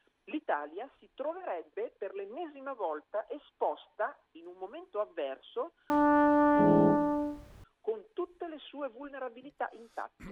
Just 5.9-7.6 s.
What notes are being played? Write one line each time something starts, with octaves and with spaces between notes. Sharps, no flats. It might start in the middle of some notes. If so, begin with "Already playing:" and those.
Already playing: D4
A2 E3 G#3 C4